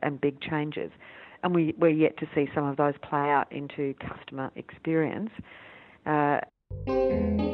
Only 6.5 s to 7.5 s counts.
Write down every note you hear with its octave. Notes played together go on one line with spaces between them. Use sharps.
G1
C4 G4 C5
E2 G#3 B3
C4 D4 G#4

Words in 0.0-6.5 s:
and big changes, and we, we're yet to see some of those play out into customer experience. Uh,